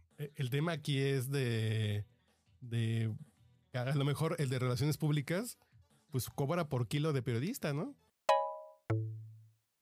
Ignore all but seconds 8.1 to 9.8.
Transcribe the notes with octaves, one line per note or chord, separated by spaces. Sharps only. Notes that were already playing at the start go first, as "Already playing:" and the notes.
C#5 D#5 G#5 B5
A2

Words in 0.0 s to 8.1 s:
eh, el tema aquí es de, de, a lo mejor el de relaciones públicas, pues cobra por kilo de periodista, ¿no?